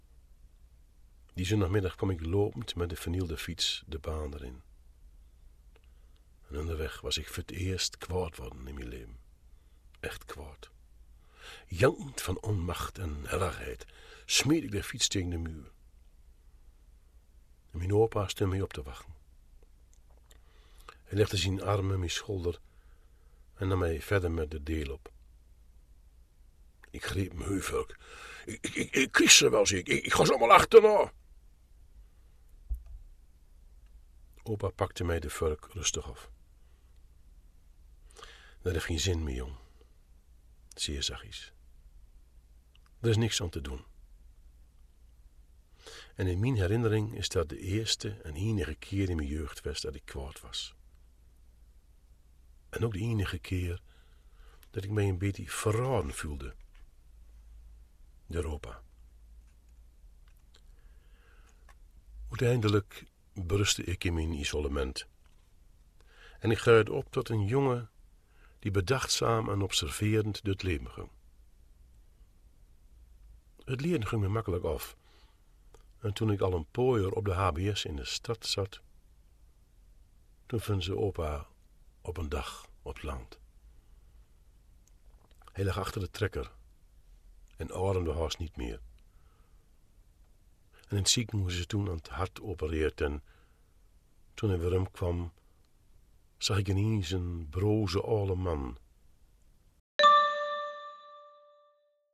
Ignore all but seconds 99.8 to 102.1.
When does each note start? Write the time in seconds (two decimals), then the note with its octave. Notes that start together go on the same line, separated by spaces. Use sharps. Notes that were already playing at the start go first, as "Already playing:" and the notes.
99.99 D5 D6